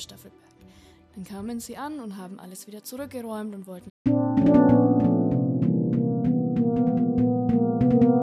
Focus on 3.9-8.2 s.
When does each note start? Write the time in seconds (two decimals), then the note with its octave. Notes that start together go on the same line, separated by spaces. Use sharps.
4.06 A#2 C4 D4
4.37 A3 C#4
4.42 F3 D4
4.54 B3 C#4
4.69 A#2 B3
5.00 F3 A3
5.31 C3
5.62 E3 G3 A#3
5.93 C3 A#3
6.24 E3 G3 A#3 B3
6.56 A#2 A#3
6.76 B3
6.87 F3 G#3
6.97 B3
7.18 A#2 B3
7.49 F3 G#3 A#3
7.81 C3 B3
7.91 A#3
8.02 B3